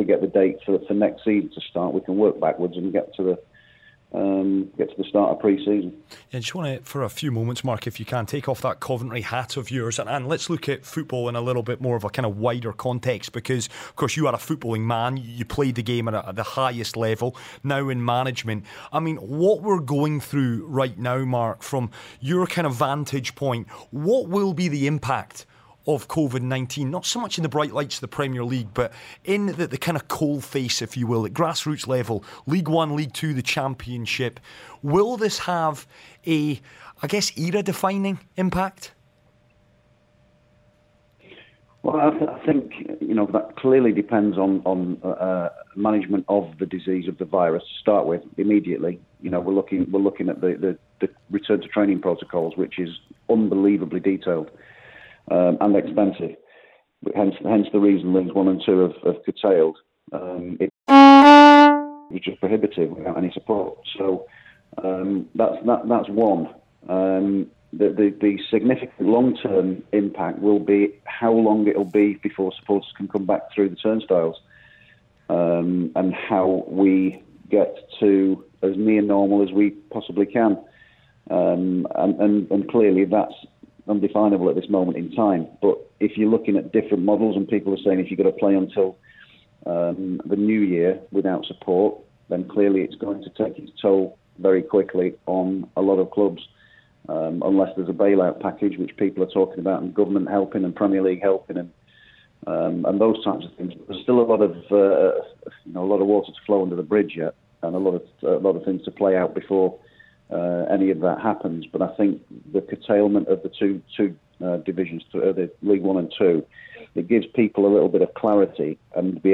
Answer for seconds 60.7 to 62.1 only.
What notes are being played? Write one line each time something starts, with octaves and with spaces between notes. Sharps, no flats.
C#4
D4